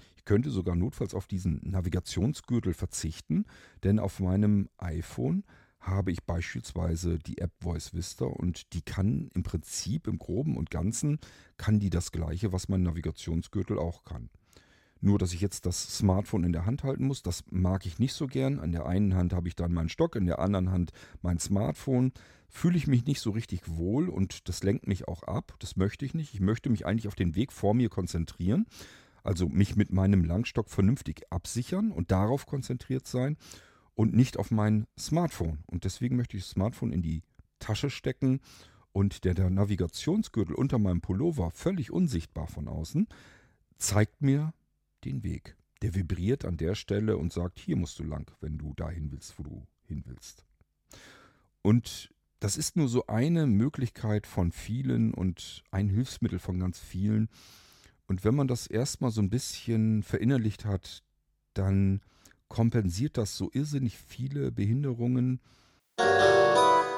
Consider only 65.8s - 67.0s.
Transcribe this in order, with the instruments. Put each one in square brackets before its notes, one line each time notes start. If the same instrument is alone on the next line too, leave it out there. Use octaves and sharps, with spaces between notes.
[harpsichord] G2 A#3 [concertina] F#4 C#5
[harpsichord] A#2 D3 G3
[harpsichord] B3 D#6 [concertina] E4 B4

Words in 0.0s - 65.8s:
Ich könnte sogar notfalls auf diesen Navigationsgürtel verzichten, denn auf meinem iPhone habe ich beispielsweise die App Voice Vista und die kann im Prinzip im groben und ganzen kann die das gleiche, was mein Navigationsgürtel auch kann. Nur, dass ich jetzt das Smartphone in der Hand halten muss, das mag ich nicht so gern. An der einen Hand habe ich dann meinen Stock, in der anderen Hand mein Smartphone. Fühle ich mich nicht so richtig wohl und das lenkt mich auch ab. Das möchte ich nicht. Ich möchte mich eigentlich auf den Weg vor mir konzentrieren. Also mich mit meinem Langstock vernünftig absichern und darauf konzentriert sein und nicht auf mein Smartphone. Und deswegen möchte ich das Smartphone in die Tasche stecken und der, der Navigationsgürtel unter meinem Pullover, völlig unsichtbar von außen, zeigt mir den Weg. Der vibriert an der Stelle und sagt, hier musst du lang, wenn du dahin willst, wo du hin willst. Und das ist nur so eine Möglichkeit von vielen und ein Hilfsmittel von ganz vielen. Und wenn man das erstmal so ein bisschen verinnerlicht hat, dann kompensiert das so irrsinnig viele Behinderungen